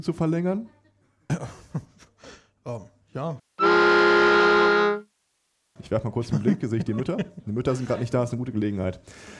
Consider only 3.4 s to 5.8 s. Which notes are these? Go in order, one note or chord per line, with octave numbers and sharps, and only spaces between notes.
F3 G#3 F6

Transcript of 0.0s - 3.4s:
zu verlängern. oh. Ja.